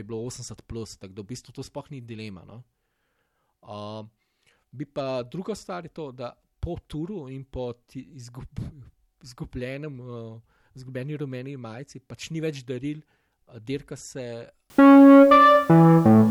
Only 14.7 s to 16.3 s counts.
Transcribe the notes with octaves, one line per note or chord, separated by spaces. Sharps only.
C#4
D5
E3
A2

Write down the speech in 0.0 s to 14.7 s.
je bilo 80 plus, tako da v bistvu to sploh ni dilema. No? Bi pa druga stvar je to, da po turu in po izgub, izgubljenem, uh, izgubljeni rumeni majici pač ni več daril, uh, dirka se